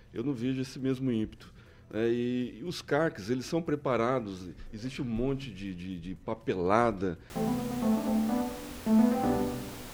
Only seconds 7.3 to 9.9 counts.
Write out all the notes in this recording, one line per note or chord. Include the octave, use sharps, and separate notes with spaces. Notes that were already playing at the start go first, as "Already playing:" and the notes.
C2 C3 E3 A3 C4
B3
B3
B3
A3 C4
D4
A3 C4
B3 D4
A3
B3
C4
C2 B2 G3 B3 D4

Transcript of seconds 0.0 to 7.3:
Eu não vejo esse mesmo ímpeto. né, e, e os CACs, eles são preparados, existe um monte de, de- de papelada,